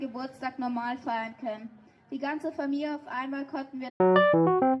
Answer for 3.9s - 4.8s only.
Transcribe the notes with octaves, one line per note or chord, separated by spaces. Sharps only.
F#3
D5
E3
F#4
C4